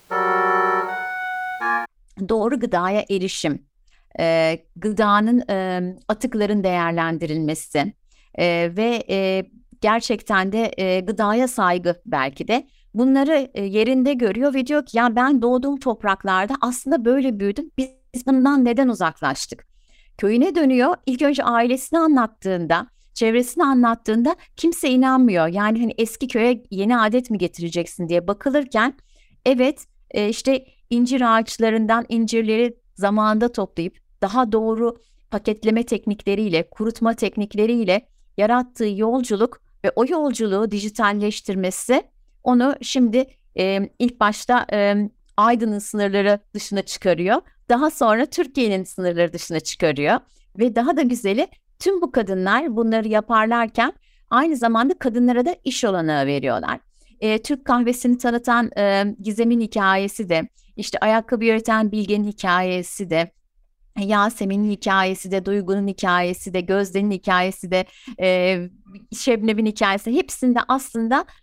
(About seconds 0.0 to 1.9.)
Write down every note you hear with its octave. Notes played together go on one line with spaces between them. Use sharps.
F#3 G3 A4 A#4
F#5
A#3 F4 A#4 G#5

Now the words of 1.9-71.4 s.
doğru gıdaya erişim, e, gıdanın e, atıkların değerlendirilmesi e, ve e, gerçekten de e, gıdaya saygı belki de bunları e, yerinde görüyor ve diyor ki ya ben doğduğum topraklarda aslında böyle büyüdüm. Biz bundan neden uzaklaştık? Köyüne dönüyor. İlk önce ailesini anlattığında, çevresini anlattığında kimse inanmıyor. Yani hani eski köye yeni adet mi getireceksin diye bakılırken evet e, işte incir ağaçlarından incirleri zamanında toplayıp daha doğru paketleme teknikleriyle, kurutma teknikleriyle yarattığı yolculuk ve o yolculuğu dijitalleştirmesi onu şimdi e, ilk başta e, Aydın'ın sınırları dışına çıkarıyor. Daha sonra Türkiye'nin sınırları dışına çıkarıyor. Ve daha da güzeli tüm bu kadınlar bunları yaparlarken aynı zamanda kadınlara da iş olanağı veriyorlar. E, Türk kahvesini tanıtan e, Gizem'in hikayesi de, işte ayakkabı üreten Bilge'nin hikayesi de, Yasemin'in hikayesi de, Duygu'nun hikayesi de, Gözde'nin hikayesi de, e, Şebnem'in hikayesi hepsinde aslında